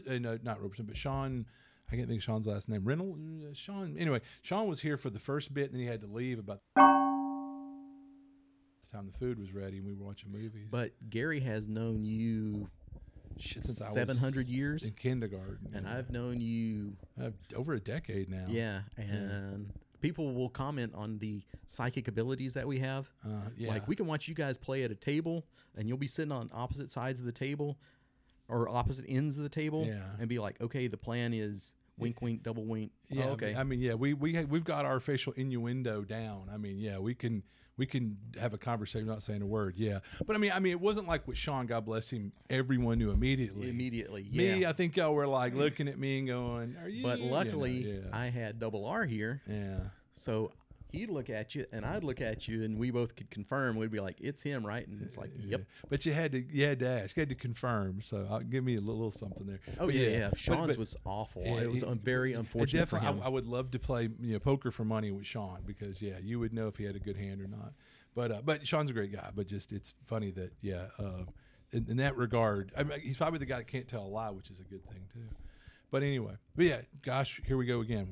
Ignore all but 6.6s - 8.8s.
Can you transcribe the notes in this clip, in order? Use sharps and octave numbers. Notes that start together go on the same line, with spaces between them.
C#4 D5 G5 A#5 C#6